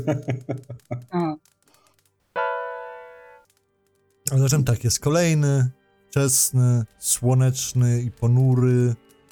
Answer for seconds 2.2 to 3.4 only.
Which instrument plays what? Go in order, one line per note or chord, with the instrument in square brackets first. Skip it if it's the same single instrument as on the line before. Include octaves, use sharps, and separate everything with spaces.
[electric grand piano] B4 C#5 E5 A5 B5 F6